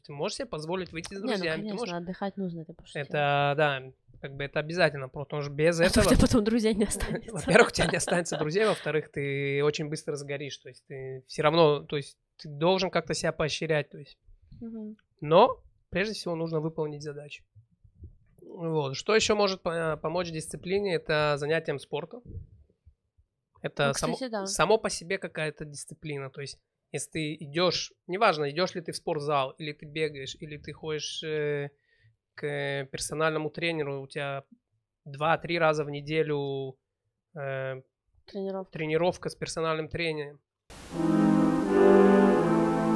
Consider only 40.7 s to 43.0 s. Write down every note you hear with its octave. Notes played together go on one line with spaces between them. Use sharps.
E3 G#3 C4 D#4
G3 B3 D4 F4 G#4
E3 A3 C4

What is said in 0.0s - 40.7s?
ты можешь себе позволить выйти с друзьями. Не, ну, конечно, можешь... отдыхать нужно, это Это, да. как бы это обязательно, потому что без А то у этого... тебя потом друзей не останется. Во-первых, у тебя не останется друзей, во-вторых, ты очень быстро сгоришь, то есть ты все равно, то есть ты должен как-то себя поощрять, то есть. Мгм. Но прежде всего нужно выполнить задачу. Вот. Что еще может по- помочь дисциплине? Это занятием спортом. Это Ну, само, кстати, да. само по себе какая-то дисциплина. То есть, если ты идешь, неважно, идешь ли ты в спортзал, или ты бегаешь, или ты ходишь э, к персональному тренеру, у тебя 2-3 раза в неделю э, Тренировка. тренировка с персональным тренером,